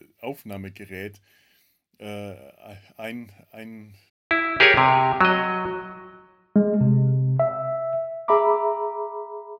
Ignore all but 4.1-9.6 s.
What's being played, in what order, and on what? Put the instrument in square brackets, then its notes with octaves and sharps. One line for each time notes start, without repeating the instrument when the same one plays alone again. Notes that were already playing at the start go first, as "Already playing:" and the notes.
[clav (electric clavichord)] E4
G4 G#4 A#4 C#5 G#5
C3
F#3 D#5
[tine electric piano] G#3
C3
E5
[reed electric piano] G#4 E5 A#5 B5 D6